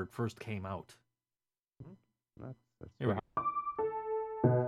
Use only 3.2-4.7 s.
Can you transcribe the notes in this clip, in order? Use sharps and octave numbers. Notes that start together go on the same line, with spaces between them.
D6
A4
B2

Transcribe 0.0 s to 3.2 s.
it first came out. That's, that's what go.